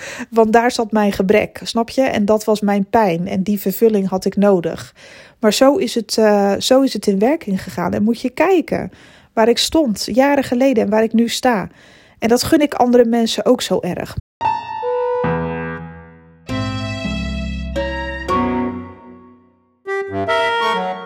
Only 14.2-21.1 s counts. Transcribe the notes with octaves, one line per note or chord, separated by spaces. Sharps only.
A5 A#5
B4
E2
A#1 G#2 C4 E5
C2 F3 G#3
E4 C#5 A#5
F#2 B2 F#3 A#4 C5 C#6
G4
G2
A#4 E5
A3 C#6
F#3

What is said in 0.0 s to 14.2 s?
Want daar zat mijn gebrek, snap je? En dat was mijn pijn. En die vervulling had ik nodig. Maar zo is het, uh, zo is het in werking gegaan. En moet je kijken waar ik stond jaren geleden en waar ik nu sta. En dat gun ik andere mensen ook zo erg.